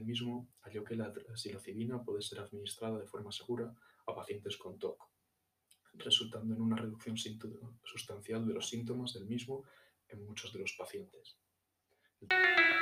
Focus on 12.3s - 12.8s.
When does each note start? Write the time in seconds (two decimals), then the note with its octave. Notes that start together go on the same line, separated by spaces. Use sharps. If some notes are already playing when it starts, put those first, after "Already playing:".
12.31 F#4
12.44 F4
12.57 E4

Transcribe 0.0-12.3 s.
mismo halló que la psilocibina puede ser administrada de forma segura a pacientes con TOC, resultando en una reducción sustancial de los síntomas del mismo en muchos de los pacientes. El